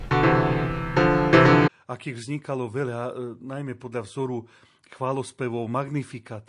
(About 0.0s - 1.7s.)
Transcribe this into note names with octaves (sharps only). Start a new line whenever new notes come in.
B2 D3
C3 E3
D3 F3
C3 E3
D3 F3